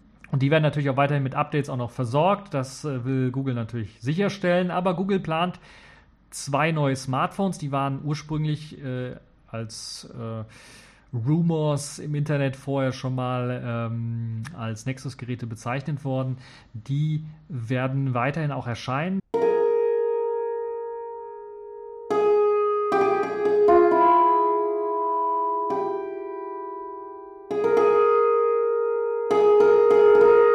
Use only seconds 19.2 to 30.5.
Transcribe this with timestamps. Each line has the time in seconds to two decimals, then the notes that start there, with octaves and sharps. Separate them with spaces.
19.34 A#4
19.42 G#4
22.10 G#4
22.92 G4
23.01 G#4
23.23 G#4
23.45 G#4
23.68 F4
23.91 E4
25.70 G4
27.51 G#4
27.64 A#4
27.77 G#4
29.31 G#4
29.60 A#4
29.90 G#4
30.15 G#4
30.21 A#4